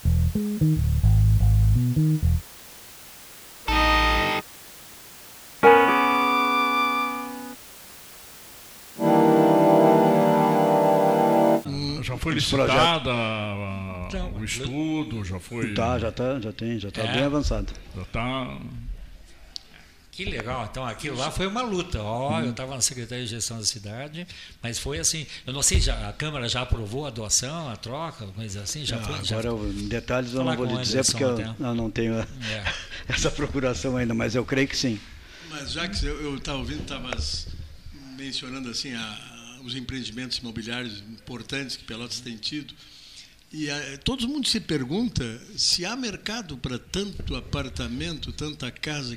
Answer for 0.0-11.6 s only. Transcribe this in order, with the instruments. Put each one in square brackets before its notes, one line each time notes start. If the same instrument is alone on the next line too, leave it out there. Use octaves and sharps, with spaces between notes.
[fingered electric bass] E1
G#3
D#3
D1
G#1
G#1
B2
D#3
E1
[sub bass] A1 [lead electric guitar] G3 A4 [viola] D#4 D#5
[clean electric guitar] B3 C#4 [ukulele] A#4 G#5
[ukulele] G#4 [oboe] D6
[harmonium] D#3 E3 G3 A#3 D4 E4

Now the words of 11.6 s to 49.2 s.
Hum, já foi licitada a, a, o estudo, já foi. Tá, já tá, já tem, já está é. bem avançado. Já está. Que legal. Então aquilo lá foi uma luta. Ó, hum. eu estava na Secretaria de Gestão da cidade, mas foi assim. Eu não sei, já, a Câmara já aprovou a doação, a troca, coisa assim? Já ah, foi, agora, já... em detalhes eu não vou lhe dizer porque eu, eu, não tenho é. essa procuração ainda, mas eu creio que sim. Mas já que eu estava ouvindo, estava mencionando assim a os empreendimentos imobiliários importantes que Pelotas tem tido. E a, eh, todo mundo se pergunta se há mercado para tanto apartamento, tanta casa